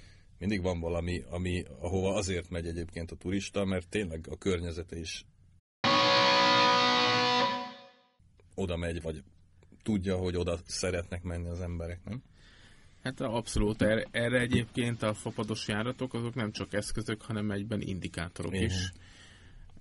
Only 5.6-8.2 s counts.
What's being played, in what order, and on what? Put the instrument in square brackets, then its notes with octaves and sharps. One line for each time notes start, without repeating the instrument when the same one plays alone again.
[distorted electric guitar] B3 C#5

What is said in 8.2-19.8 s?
oda megy, vagy tudja, hogy oda szeretnek menni az emberek, nem? Hát abszolút. Erre, erre egyébként a fapados járatok azok nem csak eszközök, hanem egyben indikátorok Igen. is.